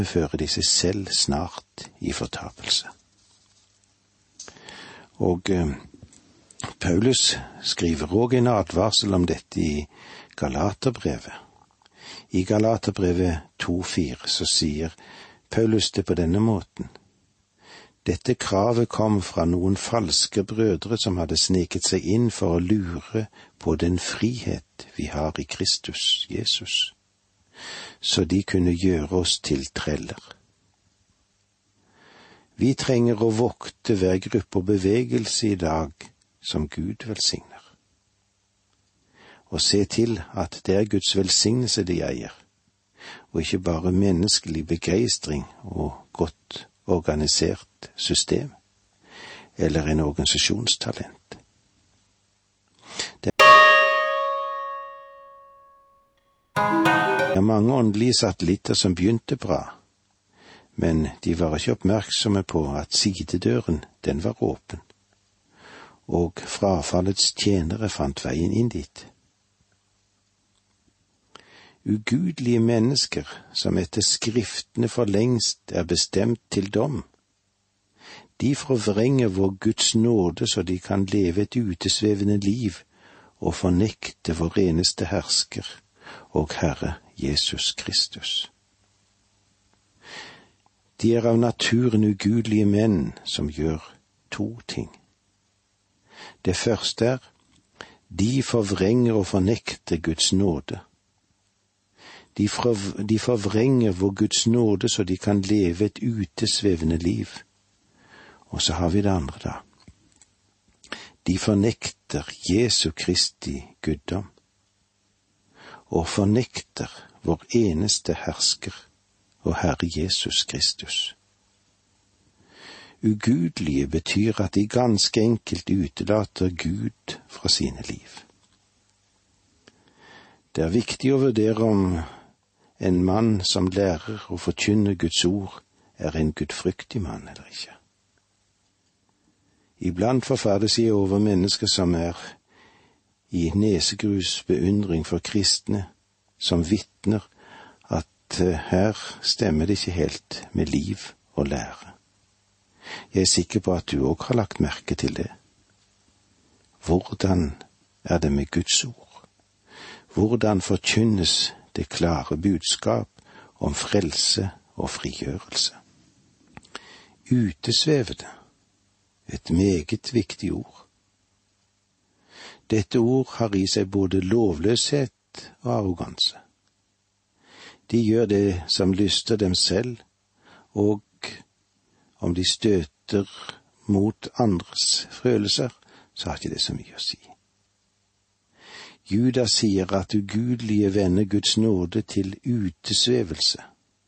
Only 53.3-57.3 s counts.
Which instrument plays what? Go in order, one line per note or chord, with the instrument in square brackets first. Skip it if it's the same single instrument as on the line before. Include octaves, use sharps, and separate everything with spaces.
[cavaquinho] C#5 D#5
[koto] G#3 [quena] B5
[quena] E4
[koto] D#4 F#4 [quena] A5
[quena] G4
[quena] C#5 [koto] G5